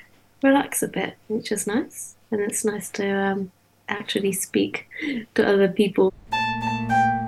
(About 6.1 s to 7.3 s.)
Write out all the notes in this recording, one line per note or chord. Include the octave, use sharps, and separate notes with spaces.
A#2 A3 A5
A5
G5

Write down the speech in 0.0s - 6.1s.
relax a bit, which is nice. And it's nice to um, actually speak to other people